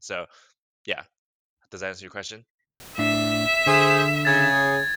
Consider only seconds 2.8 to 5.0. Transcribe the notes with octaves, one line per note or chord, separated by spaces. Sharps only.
A2 D4 E5
D3 G#4 C5
C#3 G#4 G#6 A6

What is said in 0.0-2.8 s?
So yeah does that answer your question?